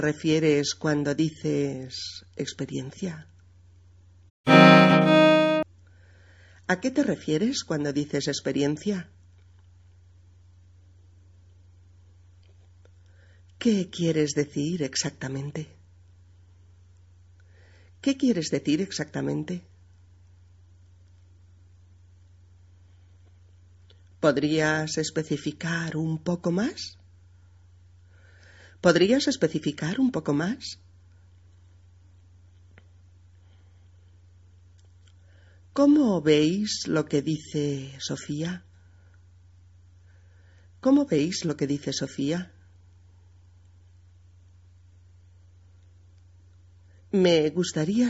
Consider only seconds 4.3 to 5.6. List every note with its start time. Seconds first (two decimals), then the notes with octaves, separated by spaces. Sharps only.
4.47 D#3 F#3 C4
5.04 D#4